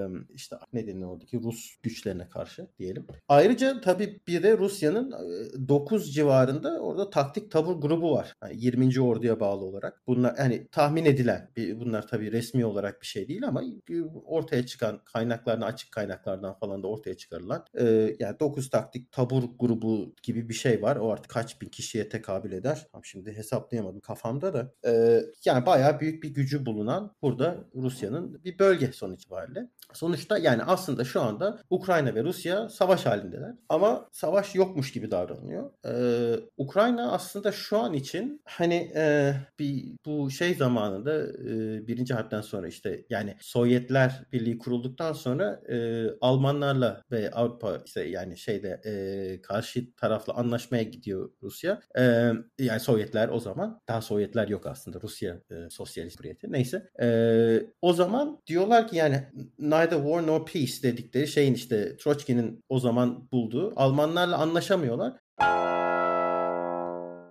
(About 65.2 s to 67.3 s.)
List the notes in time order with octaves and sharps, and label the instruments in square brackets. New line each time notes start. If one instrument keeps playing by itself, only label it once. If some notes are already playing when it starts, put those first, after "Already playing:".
[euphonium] F2 [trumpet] E5 [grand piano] G#5 F6